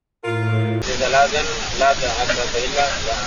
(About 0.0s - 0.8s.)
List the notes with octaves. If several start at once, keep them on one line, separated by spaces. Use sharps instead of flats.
A2 F4 A#4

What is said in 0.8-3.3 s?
ثلاثا لا تحدث إلا